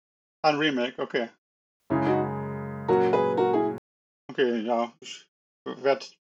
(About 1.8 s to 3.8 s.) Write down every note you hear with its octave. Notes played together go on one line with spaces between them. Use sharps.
F#2 C#3 G#3 C#4 E4
D#4 F#4
A#2 F#3 C#4 F#4 A#4
G#4 B4
F#4 A#4
E4 G#4